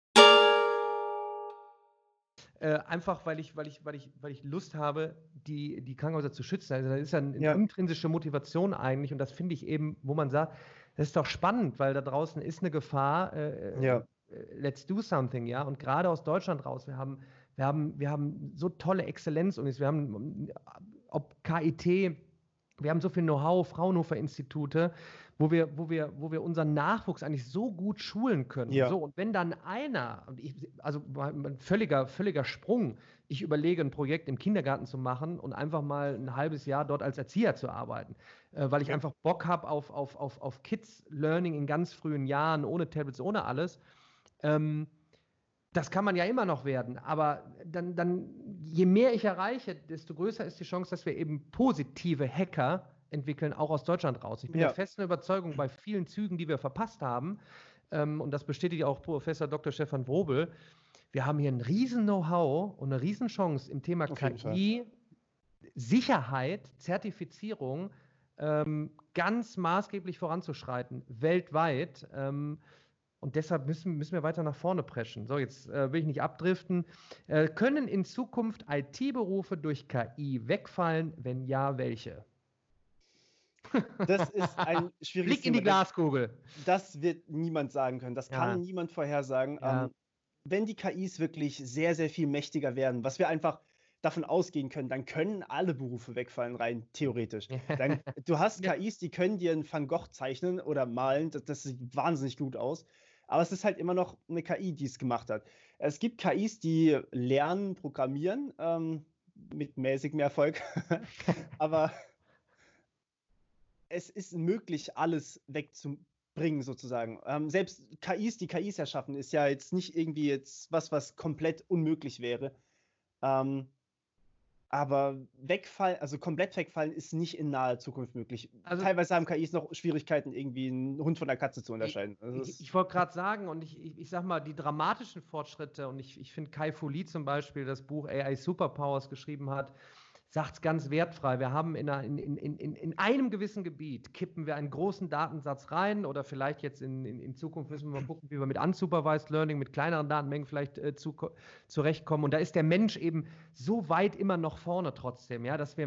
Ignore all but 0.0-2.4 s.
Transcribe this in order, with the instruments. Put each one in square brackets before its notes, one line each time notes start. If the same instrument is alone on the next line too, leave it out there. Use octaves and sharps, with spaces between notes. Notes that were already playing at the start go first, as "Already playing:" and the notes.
[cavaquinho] G#4 A#4 D5 G#5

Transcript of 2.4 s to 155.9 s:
äh, einfach weil ich, weil ich, weil ich, weil ich Lust habe, die, die Krankenhäuser zu schützen. Also das ist ja eine ja. intrinsische Motivation eigentlich und das finde ich eben, wo man sagt, das ist doch spannend, weil da draußen ist eine Gefahr. Äh, ja. Äh, let's do something, ja. Und gerade aus Deutschland raus, wir haben, wir haben, wir haben so tolle Exzellenzunis, wir haben, ob KIT, wir haben so viel Know-how, Fraunhofer-Institute, wo wir, wo, wir, wo wir unseren Nachwuchs eigentlich so gut schulen können. Ja. So, und wenn dann einer, und ich, also ein völliger, völliger Sprung, ich überlege, ein Projekt im Kindergarten zu machen und einfach mal ein halbes Jahr dort als Erzieher zu arbeiten, äh, weil ich ja. einfach Bock habe auf, auf, auf, auf Kids-Learning in ganz frühen Jahren, ohne Tablets, ohne alles. Ähm, das kann man ja immer noch werden, aber dann, dann, je mehr ich erreiche, desto größer ist die Chance, dass wir eben positive Hacker entwickeln, auch aus Deutschland raus. Ich bin ja. der festen Überzeugung, bei vielen Zügen, die wir verpasst haben, ähm, und das bestätigt auch Professor Dr. Stefan Wrobel, wir haben hier ein riesen Know-how und eine riesen Chance im Thema Auf KI, Sicherheit, Zertifizierung ähm, ganz maßgeblich voranzuschreiten, weltweit. Ähm, und deshalb müssen, müssen wir weiter nach vorne preschen. So, jetzt äh, will ich nicht abdriften. Äh, können in Zukunft IT-Berufe durch KI wegfallen? Wenn ja, welche? Das ist ein schwieriges Blick in die Glaskugel. Das wird niemand sagen können. Das kann ja. niemand vorhersagen. Ja. Ähm, wenn die KIs wirklich sehr, sehr viel mächtiger werden, was wir einfach davon ausgehen können, dann können alle Berufe wegfallen, rein theoretisch. Dann, du hast KIs, die können dir einen Van Gogh zeichnen oder malen, das, das sieht wahnsinnig gut aus. Aber es ist halt immer noch eine KI, die es gemacht hat. Es gibt KIs, die lernen, programmieren, ähm, mit mäßigem Erfolg. Aber es ist möglich, alles wegzubringen, sozusagen. Ähm, selbst KIs, die KIs erschaffen, ist ja jetzt nicht irgendwie jetzt was, was komplett unmöglich wäre. Ähm, aber wegfallen, also komplett wegfallen, ist nicht in naher Zukunft möglich. Also, Teilweise haben KIs noch Schwierigkeiten, irgendwie einen Hund von der Katze zu unterscheiden. Also ich, ich wollte gerade sagen, und ich, ich, ich sag mal, die dramatischen Fortschritte, und ich, ich finde Kai Foli zum Beispiel, das Buch AI Superpowers geschrieben hat, sagt es ganz wertfrei. Wir haben in, einer, in, in, in, in, einem gewissen Gebiet, kippen wir einen großen Datensatz rein oder vielleicht jetzt in, Zukunft müssen wir mal gucken, wie wir mit Unsupervised Learning, mit kleineren Datenmengen vielleicht äh, zu, zurechtkommen. Und da ist der Mensch eben so weit immer noch vorne trotzdem, ja, dass wir